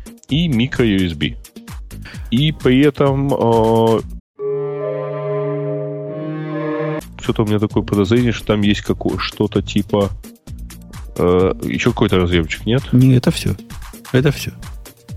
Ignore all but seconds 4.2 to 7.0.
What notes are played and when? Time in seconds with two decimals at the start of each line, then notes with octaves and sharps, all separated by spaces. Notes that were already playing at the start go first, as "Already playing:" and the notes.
4.39 D3 G#4
4.81 C5 D#5
5.24 G#4
5.65 C5 D#5
6.07 D#3 F4
6.50 A#4 D5 G5 C6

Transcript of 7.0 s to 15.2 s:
что-то у меня такое подозрение, что там есть какое, что-то типа э, еще какой-то разъемчик, нет? Не, это все. Это все.